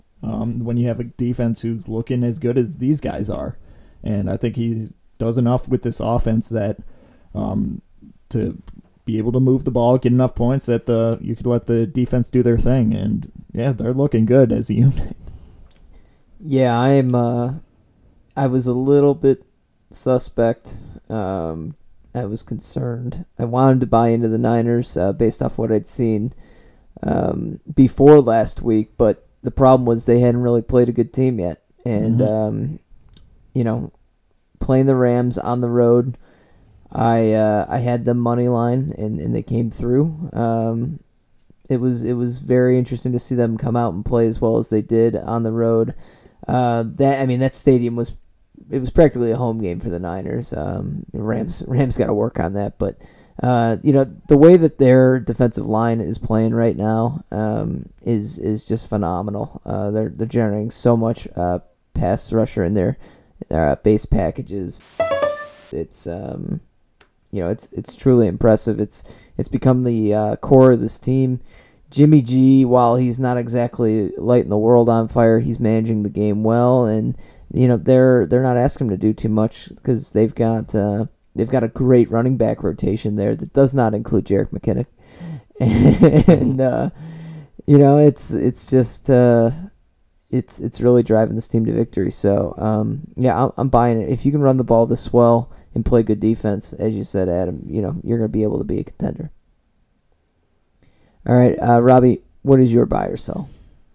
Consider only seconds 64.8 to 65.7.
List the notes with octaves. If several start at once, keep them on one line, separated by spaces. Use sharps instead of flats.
E5
C#5
D5